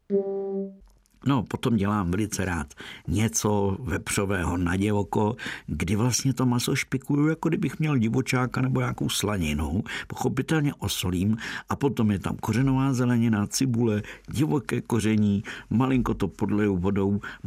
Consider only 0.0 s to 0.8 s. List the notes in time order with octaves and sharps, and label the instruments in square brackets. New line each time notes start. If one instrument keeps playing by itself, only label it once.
[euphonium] G3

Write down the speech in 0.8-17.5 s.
No, potom dělám velice rád něco vepřového na divoko, kdy vlastně to maso špikuju, jako kdybych měl divočáka nebo nějakou slaninu. Pochopitelně osolím a potom je tam kořenová zelenina, cibule, divoké koření, malinko to podleju vodou,